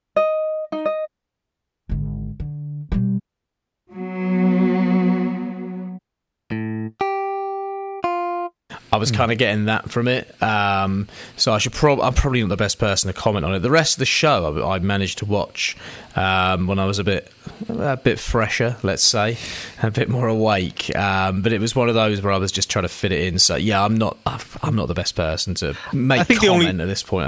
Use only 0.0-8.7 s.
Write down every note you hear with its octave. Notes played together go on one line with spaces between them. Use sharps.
D#5
D#4
D#5
G#1 D3
D3
B2 G3
F#3 B3
A2
G4
F4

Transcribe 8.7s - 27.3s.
I was mm. kind of getting that from it, um, so I should probably I'm probably not the best person to comment on it. The rest of the show I, I managed to watch um, when I was a bit a bit fresher, let's say, a bit more awake. Um, but it was one of those where I was just trying to fit it in. So yeah, I'm not I'm not the best person to make comment only, at this point.